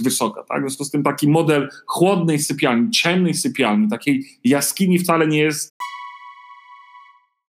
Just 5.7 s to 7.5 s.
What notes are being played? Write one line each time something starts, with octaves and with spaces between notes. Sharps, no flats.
B5 C#6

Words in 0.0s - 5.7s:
wysoka. Tak? W związku z tym taki model chłodnej sypialni, ciemnej sypialni, takiej jaskini wcale nie jest